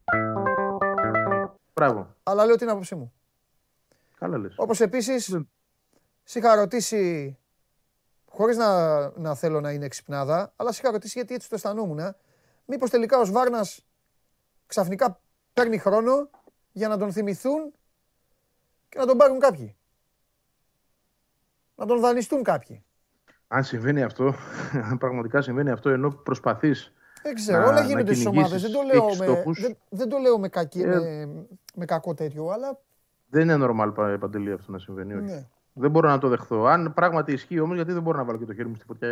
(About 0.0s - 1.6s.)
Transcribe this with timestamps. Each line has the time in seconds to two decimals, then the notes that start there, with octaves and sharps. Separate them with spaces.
0.08 F5
0.12 A2 E5
0.36 G3
0.46 C5
0.58 G3
0.81 G3 D5
0.98 E5
1.03 A2
1.14 E5
1.26 G3 D5